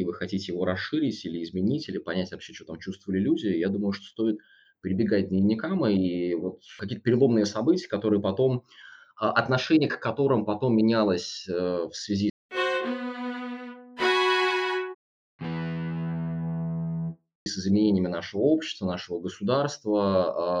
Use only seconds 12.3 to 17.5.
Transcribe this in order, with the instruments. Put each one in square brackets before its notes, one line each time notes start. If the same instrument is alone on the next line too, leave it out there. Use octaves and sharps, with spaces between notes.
[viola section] F#4 C5
B3
F#4 G#5 B5
[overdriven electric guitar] E2 E3